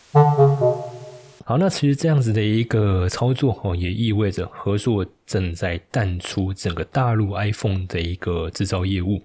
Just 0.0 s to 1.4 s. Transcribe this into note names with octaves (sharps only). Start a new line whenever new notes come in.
D3
C#3
B2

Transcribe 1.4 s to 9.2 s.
好，那其实这样子的一个操作哦，也意味着和硕正在淡出整个大陆 iPhone 的一个制造业务。